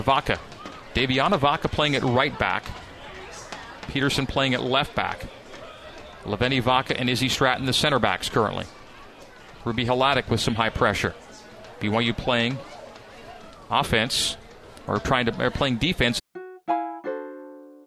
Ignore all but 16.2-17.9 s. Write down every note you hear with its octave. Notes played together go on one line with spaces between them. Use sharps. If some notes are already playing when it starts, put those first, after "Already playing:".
F#4
E4 F5 G#5 B5
D4 F#4 A4 C5